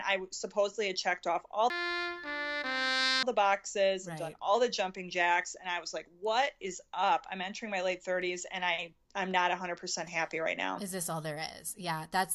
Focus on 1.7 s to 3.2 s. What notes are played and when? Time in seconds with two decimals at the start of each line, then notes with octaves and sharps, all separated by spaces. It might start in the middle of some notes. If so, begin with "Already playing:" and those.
Already playing: F4
2.25 D4
2.65 C4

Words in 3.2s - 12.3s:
the boxes, right. done all the jumping jacks, and I was like, what is up? I'm entering my late 30s and I I'm not 100% happy right now. Is this all there is? Yeah, that's